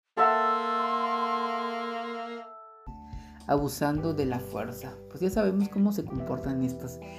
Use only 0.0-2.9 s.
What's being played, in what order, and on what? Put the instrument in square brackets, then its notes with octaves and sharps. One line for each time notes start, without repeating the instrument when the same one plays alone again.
[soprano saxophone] A#3 [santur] A4 E5 F#5 [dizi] C6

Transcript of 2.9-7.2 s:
abusando de la fuerza. Pues ya sabemos cómo se comportan estos,